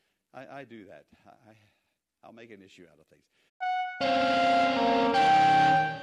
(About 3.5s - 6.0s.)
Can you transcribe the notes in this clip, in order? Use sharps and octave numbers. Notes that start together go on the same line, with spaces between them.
F#5
C4 C#4 F5
A#3
D#3 C#4 G5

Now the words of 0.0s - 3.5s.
I, I do that. I, I'll make an issue out of things.